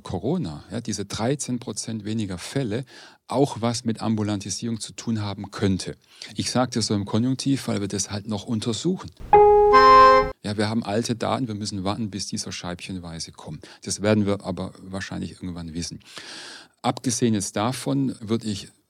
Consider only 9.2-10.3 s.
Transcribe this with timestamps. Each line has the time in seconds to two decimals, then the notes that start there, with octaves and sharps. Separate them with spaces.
9.33 G#4 G#5
9.73 C4 C5 C6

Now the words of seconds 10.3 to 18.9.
Ja, wir haben alte Daten, wir müssen warten, bis dieser scheibchenweise kommt. Das werden wir aber wahrscheinlich irgendwann wissen. Abgesehen jetzt davon würde ich